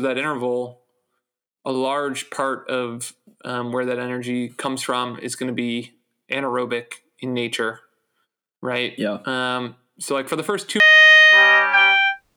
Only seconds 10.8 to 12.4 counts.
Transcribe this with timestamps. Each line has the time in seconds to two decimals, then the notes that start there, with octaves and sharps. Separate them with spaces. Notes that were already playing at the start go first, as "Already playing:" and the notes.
Already playing: D#5
11.33 G3 C#4 G4
11.73 G5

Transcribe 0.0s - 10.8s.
that interval, a large part of um, where that energy comes from is going to be anaerobic in nature, right? Yeah. Um, so like for the first two